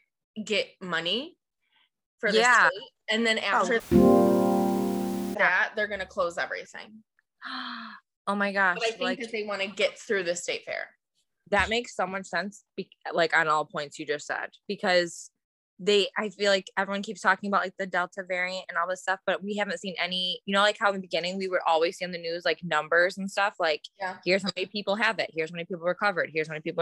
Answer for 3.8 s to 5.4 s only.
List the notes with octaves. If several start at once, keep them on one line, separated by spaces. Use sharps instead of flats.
G3 A#3 C4 F4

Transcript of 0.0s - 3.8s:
get money for the Yeah. state. And then oh, after yeah.